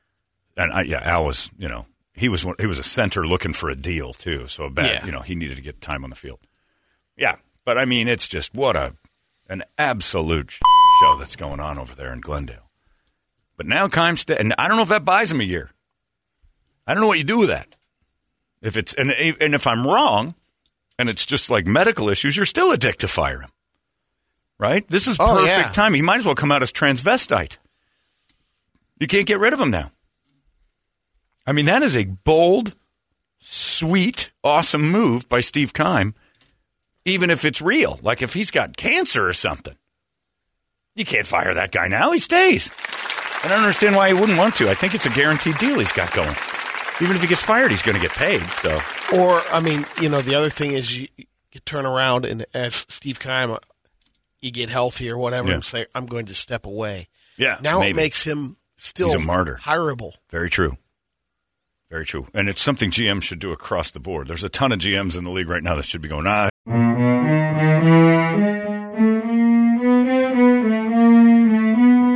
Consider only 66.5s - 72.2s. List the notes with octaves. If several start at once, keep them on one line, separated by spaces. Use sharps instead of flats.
A#2
B2
D#3
D#3
E3
G#3
A3
A#3
B3
C4
B3
A3
A#3
A3
B3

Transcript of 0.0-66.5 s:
And I, yeah, Al was, you know, he was he was a center looking for a deal too. So bad, Yeah. you know, he needed to get time on the field. Yeah, but I mean, it's just what a an absolute show that's going on over there in Glendale. But now Keim's sta- and I don't know if that buys him a year. I don't know what you do with that. If it's and and if I'm wrong, and it's just like medical issues, you're still a dick to fire him right? This is Oh, perfect yeah. time. He might as well come out as transvestite. You can't get rid of him now. I mean, that is a bold, sweet, awesome move by Steve Keim, even if it's real. Like if he's got cancer or something. You can't fire that guy now. He stays. I don't understand why he wouldn't want to. I think it's a guaranteed deal he's got going. Even if he gets fired, he's going to get paid. So Or I mean, you know, the other thing is you, you turn around and as Steve Keim, you get healthy or whatever, Yeah. and say, "I'm going to step away." yeah, Now maybe. it makes him still He's a martyr. hireable. Very true. Very true. And it's something GMs should do across the board. There's a ton of GMs in the league right now that should be going, I